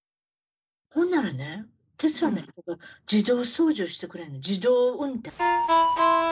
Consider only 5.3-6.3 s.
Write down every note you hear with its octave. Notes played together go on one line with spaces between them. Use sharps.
F4 A#5
E4 B5
E4 C6